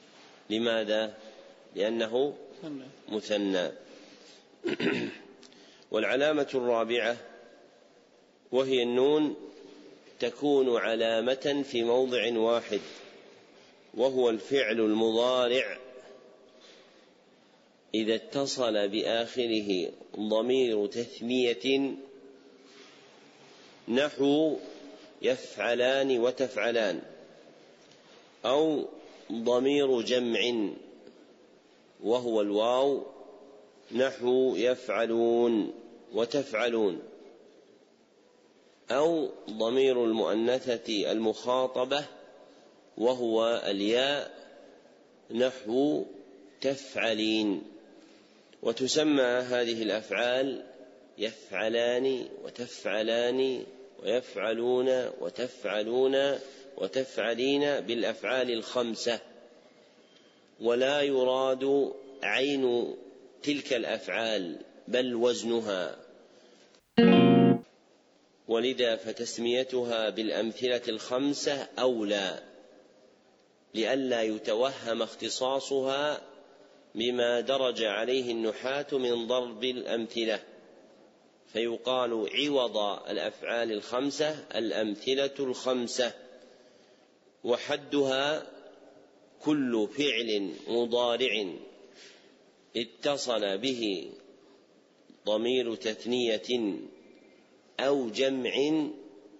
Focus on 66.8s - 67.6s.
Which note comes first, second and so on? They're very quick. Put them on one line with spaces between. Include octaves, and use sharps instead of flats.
A#3 F#3 C#4 F4 C3